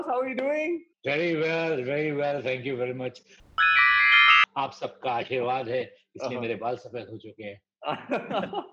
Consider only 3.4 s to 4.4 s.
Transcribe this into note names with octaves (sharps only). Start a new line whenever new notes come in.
E6 F#6 G#6 A6 D#7
D6 A#6 B6 D7
C7
F6 A6 C7 D#7 G7
D#6 E6 C#7 E7 F7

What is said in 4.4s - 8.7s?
आप सबका आशीर्वाद है इसलिए Uh-huh. मेरे बाल सफेद हो चुके हैं